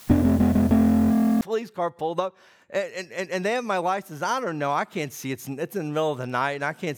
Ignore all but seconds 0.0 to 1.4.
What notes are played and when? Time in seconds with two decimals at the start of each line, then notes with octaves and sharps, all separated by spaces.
0.10 F2 C3 B3 D4
0.24 A3 C4
0.40 G#3 B3
0.55 G#3 B3
0.71 A3 C4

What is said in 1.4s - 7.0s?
police car pulled up, and, and, and they have my license. I don't know. I can't see. It's, it's in the middle of the night, and I can't